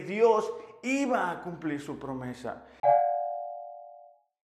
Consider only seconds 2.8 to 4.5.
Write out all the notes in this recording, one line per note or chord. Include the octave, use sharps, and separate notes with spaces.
D5 F5 F#5 G#5